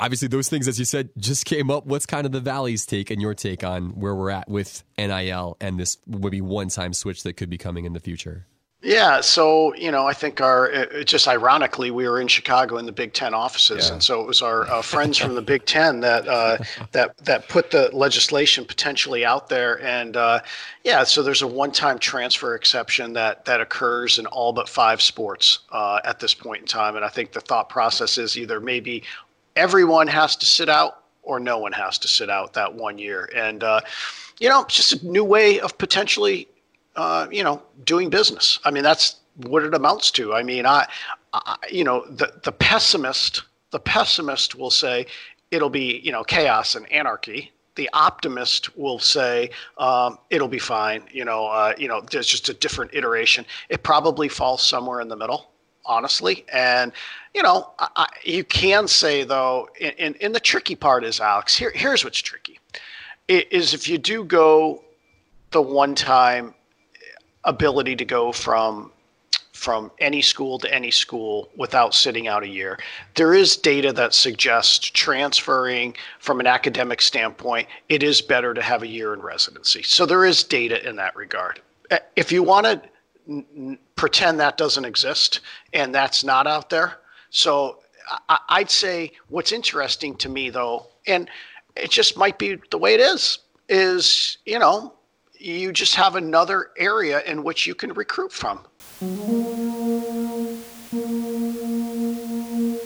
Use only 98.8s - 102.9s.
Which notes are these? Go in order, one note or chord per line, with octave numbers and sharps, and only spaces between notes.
F#3
G#3
A#3
A#3